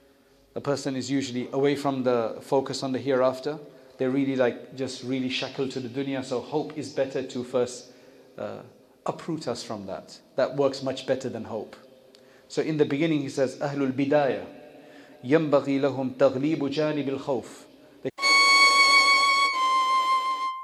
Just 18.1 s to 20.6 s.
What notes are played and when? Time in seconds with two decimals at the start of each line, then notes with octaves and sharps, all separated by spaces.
18.21 C#6 C#7
19.55 C6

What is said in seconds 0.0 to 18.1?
A person is usually away from the focus on the hereafter. They're really like just really shackled to the dunya. So hope is better to first uh, uproot us from that. That works much better than hope. So in the beginning he says, Ahlul Bidayah, ينبغي لهم تغليب جانب الخوف. They